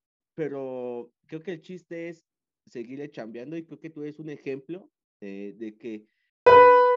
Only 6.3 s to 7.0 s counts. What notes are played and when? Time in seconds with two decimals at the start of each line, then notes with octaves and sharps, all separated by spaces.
6.46 B4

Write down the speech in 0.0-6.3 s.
pero creo que el chiste es seguirle chambeando y creo que tú eres un ejemplo de que